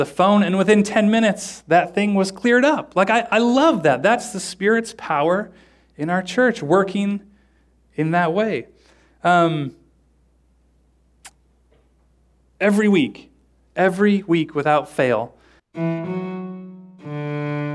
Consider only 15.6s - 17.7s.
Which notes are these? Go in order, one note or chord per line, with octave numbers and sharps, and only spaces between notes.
E3
F#3
D3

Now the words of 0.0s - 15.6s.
phone. And within 10 minutes, that thing was cleared up. Like, I, I love that. That's the Spirit's power in our church working in that way. Um, every week, every week without fail,